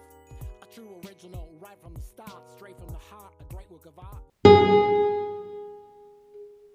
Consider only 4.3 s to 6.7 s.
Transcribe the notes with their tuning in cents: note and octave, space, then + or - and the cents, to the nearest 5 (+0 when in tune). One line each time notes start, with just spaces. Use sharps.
G#4 -10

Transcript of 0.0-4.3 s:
True original, right from the start, straight from the heart, a great work of art.